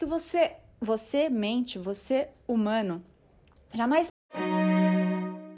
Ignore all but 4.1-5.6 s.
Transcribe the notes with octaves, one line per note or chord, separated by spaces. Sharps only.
F#3 D#4 D#5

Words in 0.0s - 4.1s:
que você, você mente, você humano, jamais